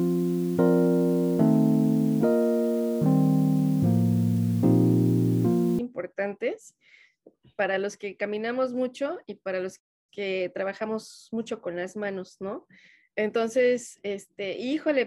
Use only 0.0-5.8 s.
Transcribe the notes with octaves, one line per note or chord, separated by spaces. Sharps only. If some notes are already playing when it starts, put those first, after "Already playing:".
Already playing: F3 C4 F4
F3 C4 F4 A#4 D5
D#3 A3 C4 D#4 A4
A#3 F4 A#4 D#5
D#3 G3 C4
A2 F3 A#3
A#2 F3 C4 D#4 G4
F3 A#3 F4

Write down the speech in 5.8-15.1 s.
importantes para los que caminamos mucho y para los que trabajamos mucho con las manos, ¿no? Entonces, este, híjole,